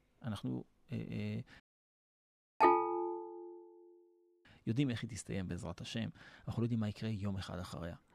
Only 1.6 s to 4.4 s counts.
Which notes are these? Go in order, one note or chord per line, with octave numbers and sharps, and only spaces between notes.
F4 A4 G#5 A5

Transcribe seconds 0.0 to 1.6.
אנחנו אה, אה,